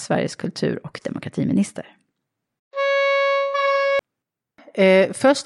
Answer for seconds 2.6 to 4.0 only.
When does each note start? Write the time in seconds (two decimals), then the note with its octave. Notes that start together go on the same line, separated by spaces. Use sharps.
2.76 C#5
3.55 C#5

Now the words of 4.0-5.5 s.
Eh, först